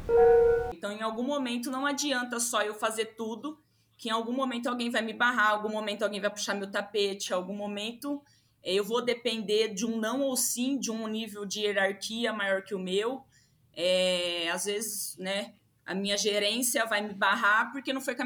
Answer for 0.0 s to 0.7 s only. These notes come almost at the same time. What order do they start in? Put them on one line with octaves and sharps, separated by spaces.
A#4 B4 F#5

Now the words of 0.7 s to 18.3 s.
Então, em algum momento, não adianta só eu fazer tudo, que em algum momento alguém vai me barrar, algum momento alguém vai puxar meu tapete, algum momento eu vou depender de um não ou sim, de um nível de hierarquia maior que o meu. É, às vezes, né, a minha gerência vai me barrar porque não foi com a